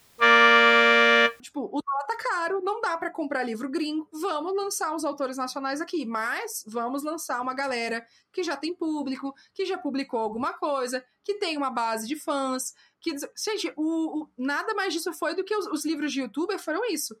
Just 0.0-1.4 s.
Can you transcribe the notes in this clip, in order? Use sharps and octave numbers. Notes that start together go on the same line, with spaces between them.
A#3 D5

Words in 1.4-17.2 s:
Tipo, o dólar tá caro, não dá para comprar livro gringo, vamos lançar os autores nacionais aqui, mas vamos lançar uma galera que já tem público, que já publicou alguma coisa, que tem uma base de fãs, que, gente, o, o, nada mais disso foi do que os, os livros de youtuber foram isso.